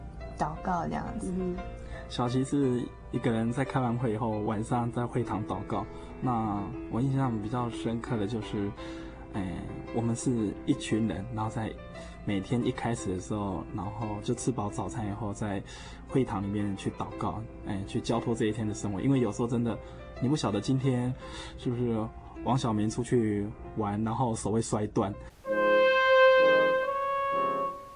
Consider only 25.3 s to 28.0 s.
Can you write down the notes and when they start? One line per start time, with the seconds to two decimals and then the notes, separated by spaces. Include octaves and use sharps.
25.47 G#2 F3 G#3 C5
26.38 F2 D#3 G#3
26.85 C#5
27.30 C#2 C3 F3 C4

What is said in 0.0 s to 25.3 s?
祷告这样子。小琪是一个人在开完会以后，晚上在会堂祷告。那我印象比较深刻的就是，哎，我们是一群人，然后在每天一开始的时候，然后就吃饱早餐以后，在会堂里面去祷告，哎，去交托这一天的生活。因为有时候真的，你不晓得今天是不是。王小明出去玩，然后手会摔断，